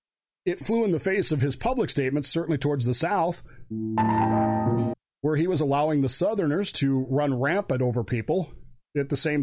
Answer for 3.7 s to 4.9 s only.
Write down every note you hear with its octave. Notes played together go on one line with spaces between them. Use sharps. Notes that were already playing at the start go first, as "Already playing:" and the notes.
Already playing: A2
A2 A5
A#5
G5
D#5
A#2